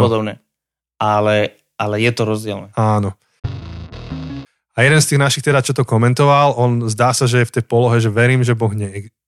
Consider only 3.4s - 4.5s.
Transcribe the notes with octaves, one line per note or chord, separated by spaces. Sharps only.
F#2 A#2 C#3
A1 E2
D#1
D#2 D#3 C4
C#2 C3 C#4